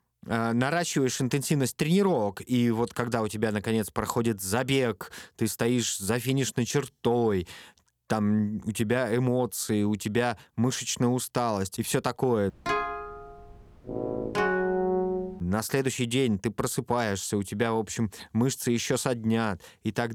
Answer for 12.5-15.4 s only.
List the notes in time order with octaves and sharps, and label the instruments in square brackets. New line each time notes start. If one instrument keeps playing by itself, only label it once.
[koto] F4 G#4
[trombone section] A1 D2 B2
[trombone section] F#3 [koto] G#3 F#4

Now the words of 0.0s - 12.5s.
э, наращиваешь интенсивность тренировок, и вот когда у тебя, наконец, проходит забег, ты стоишь за финишной чертой, там у тебя эмоции, у тебя мышечная усталость и все такое.